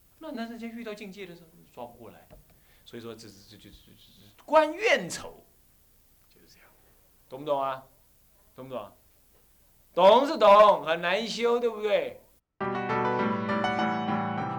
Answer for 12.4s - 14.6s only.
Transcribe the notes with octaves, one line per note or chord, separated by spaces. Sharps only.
B2 G3 G4
F#4
B2 G3 A4
B4
A2 G3
A2 G3 D5
F#5
A2 E3 G3 F#5
A2 E3 G3 G5
C3 E3 G3 G5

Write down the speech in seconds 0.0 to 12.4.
那那人家遇到境界的时候抓不过来，所以说这这这就这这观怨仇，就是这样，懂不懂啊？懂不懂？懂是懂，很难修，对不对？